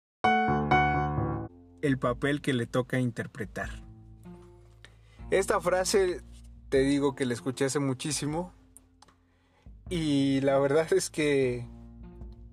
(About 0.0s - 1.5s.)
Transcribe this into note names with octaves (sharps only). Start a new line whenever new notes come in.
A3 F#5
D2
D2 F#5
D2
A1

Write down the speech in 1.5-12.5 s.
el papel que le toca interpretar. Esta frase te digo que la escuché hace muchísimo y la verdad es que